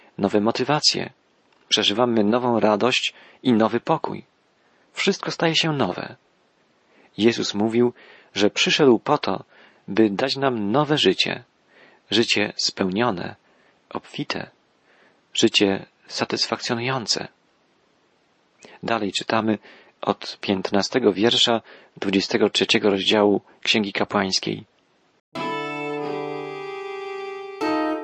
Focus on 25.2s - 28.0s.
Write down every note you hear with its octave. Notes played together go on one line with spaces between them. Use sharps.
D3 E4 A4
G4 G#4
D#4 F4 A4